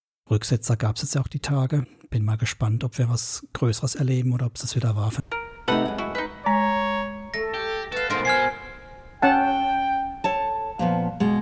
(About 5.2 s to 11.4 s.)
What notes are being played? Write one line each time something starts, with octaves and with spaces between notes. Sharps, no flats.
A#4
C3 A3 D#4 A4 B4 F#5
F#2 G#3
E4 F#4
D#4 B4
G#3 C#5 A#5
A3 A4 A#6
G4
F#4 A4 B4 F5
G#2 B2 D#4 A#4 C5 C6
B2 G#5 F6 G#6 C7
C#4 F#5 G5 A5
A4 C#5 A5
A#2 F3 B3
B2 G#3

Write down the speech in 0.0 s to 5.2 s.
Rücksetzer gab es jetzt auch die Tage. Bin mal gespannt, ob wir was Größeres erleben oder ob es das wieder war für